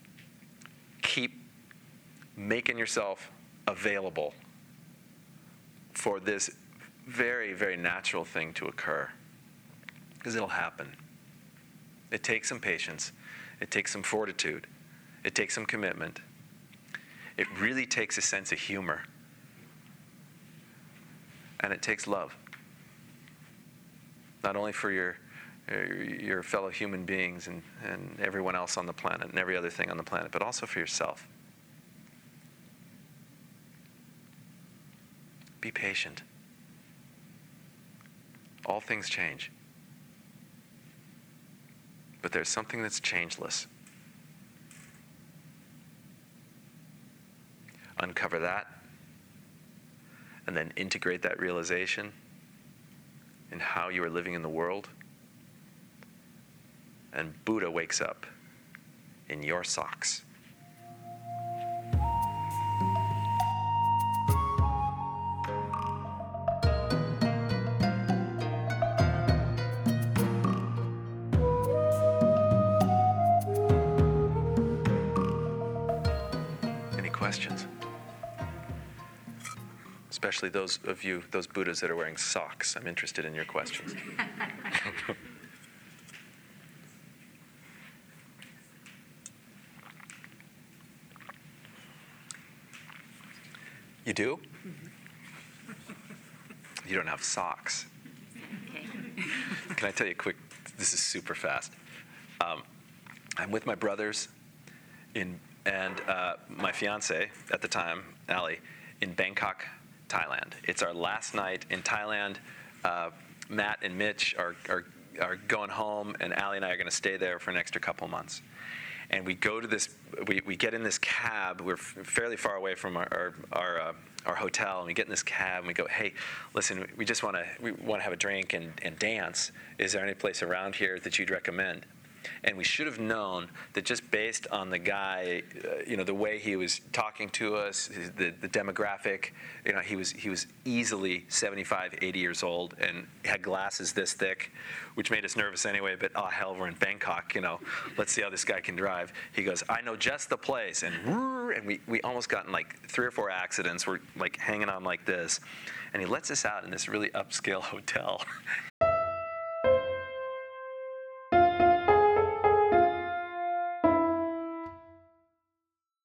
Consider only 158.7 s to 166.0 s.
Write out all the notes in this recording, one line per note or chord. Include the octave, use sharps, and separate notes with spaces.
E5
C5
F4
F4
G#4
A4
G#4
F4
E4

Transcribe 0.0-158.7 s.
keep making yourself available for this very very natural thing to occur because it'll happen. It takes some patience, it takes some fortitude, it takes some commitment. It really takes a sense of humor. And it takes love. Not only for your, Uh, your fellow human beings and, and everyone else on the planet and every other thing on the planet, but also for yourself. Be patient. All things change. But there's something that's changeless. Uncover that, and then integrate that realization in how you are living in the world. And Buddha wakes up in your socks. Any questions? Especially those of you, those Buddhas that are wearing socks. I'm interested in your questions. do? You don't have socks. Can I tell you a quick? This is super fast. Um, I'm with my brothers in and uh, my fiance at the time, Ali, in Bangkok, Thailand. It's our last night in Thailand. Uh, Matt and Mitch are, are, are going home, and Ali and I are going to stay there for an extra couple months. And we go to this, we, we get in this cab. We're fairly far away from our, our, our, uh, our hotel, and we get in this cab and we go, hey, listen, we just want to we want to have a drink and, and dance. Is there any place around here that you'd recommend? And we should have known that just based on the guy, uh, you know, the way he was talking to us, the, the demographic, you know, he was he was easily 75, 80 years old and had glasses this thick, which made us nervous anyway. But oh hell, we're in Bangkok, you know, let's see how this guy can drive. He goes, I know just the place, and and we we almost got in like three or four accidents. We're like hanging on like this, and he lets us out in this really upscale hotel.